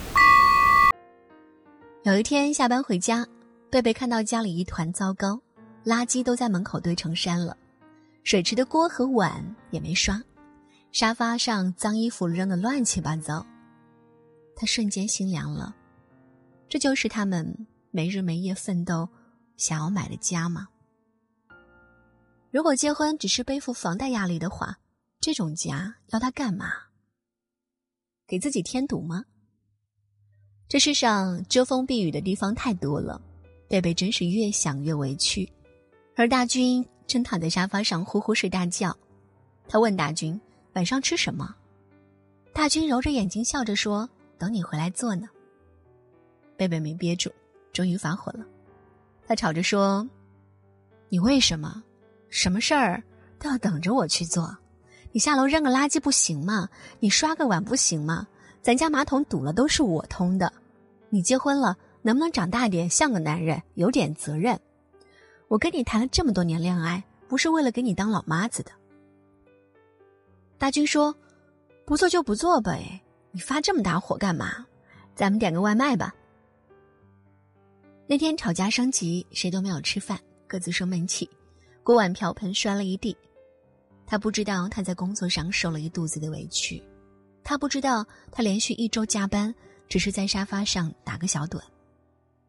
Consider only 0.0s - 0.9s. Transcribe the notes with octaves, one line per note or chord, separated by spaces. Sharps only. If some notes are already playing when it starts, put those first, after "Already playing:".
C#6 D6 B6